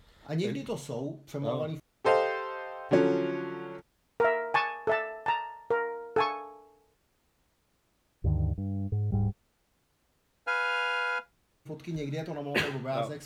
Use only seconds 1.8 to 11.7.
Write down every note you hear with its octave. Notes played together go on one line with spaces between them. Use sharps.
G4 A4 C5 D#5 F5
D3 F3 F#3 C#4
A#4 E5
G#5 A5 C#6
A4 E5 A5
A5 A#5
A#4
A4 G#5 C#6
D2 G2 D3 D#3
G2
G#2
D1 G#2 G3
B4 F5 G#5 F6